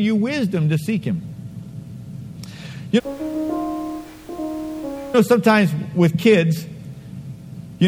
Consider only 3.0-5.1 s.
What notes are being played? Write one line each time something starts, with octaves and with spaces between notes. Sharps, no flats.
C#4
D#4
D#4
F4
F4
D#4
C#4